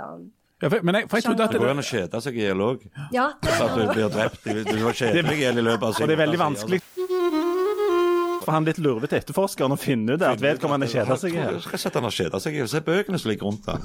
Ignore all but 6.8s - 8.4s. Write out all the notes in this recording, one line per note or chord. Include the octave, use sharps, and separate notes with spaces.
F#4
F#4
F4
D#4
F4
F#4
G#4
G#4
F4